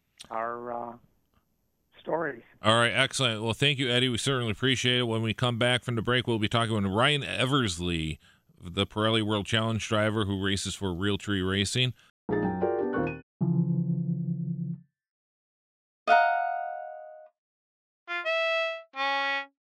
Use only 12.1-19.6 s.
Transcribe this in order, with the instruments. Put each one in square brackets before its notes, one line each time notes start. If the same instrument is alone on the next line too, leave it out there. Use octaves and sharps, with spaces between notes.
[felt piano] A#1 G#3 D#4 G#4 A6
F#2 G5
F4 F#4 G#4 A#4 D5 G5
B3 D4 G4
D#2 A#2 C4 A#4 C#6 F#6
D#7
[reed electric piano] C#3 E3 F3
[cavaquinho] D#5 F5 F#5 A#5
[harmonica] F4
E5
C#4